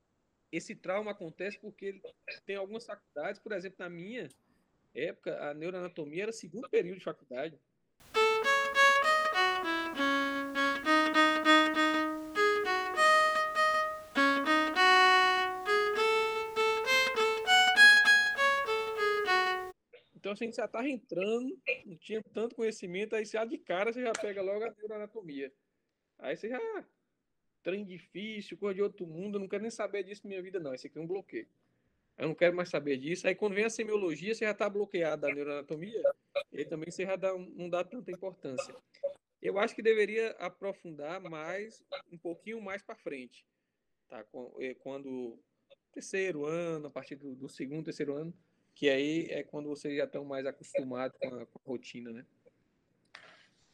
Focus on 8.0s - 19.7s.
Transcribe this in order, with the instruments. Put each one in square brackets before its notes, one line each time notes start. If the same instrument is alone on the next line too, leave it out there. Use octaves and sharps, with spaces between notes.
[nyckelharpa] A4
C#5
C#5
D#5
F#4
E4
C#4
C#4
D#4
D#4
D#4
D#4
G#4
F#4
D#5
D#5
C#4
D#4
F#4
G#4
A4
A4
C5
A4
F#5
G#5
G#5
C#5
A4
G#4
F#4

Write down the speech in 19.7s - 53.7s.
Então, assim, você já estava entrando, não tinha tanto conhecimento, aí já de cara você já pega logo a neuroanatomia. Aí você já. Trem difícil, coisa de outro mundo, eu não quero nem saber disso na minha vida, não. Esse aqui é um bloqueio. Eu não quero mais saber disso. Aí quando vem a semiologia, você já está bloqueado da neuroanatomia, e aí também você já dá, não dá tanta importância. Eu acho que deveria aprofundar mais, um pouquinho mais para frente, tá? Eh, quando terceiro ano, a partir do, do, segundo, terceiro ano, que aí é quando vocês já estão mais acostumados com a, com a rotina, né?